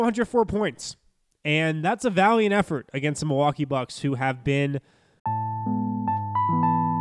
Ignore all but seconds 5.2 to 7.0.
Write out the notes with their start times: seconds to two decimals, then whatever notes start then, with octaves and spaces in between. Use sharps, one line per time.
5.26 A2 A5
5.66 G#3 B3
6.08 G#2 A5
6.35 B5
6.49 E3 B3
6.63 A5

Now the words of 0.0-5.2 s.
104 points. And that's a valiant effort against the Milwaukee Bucks, who have been,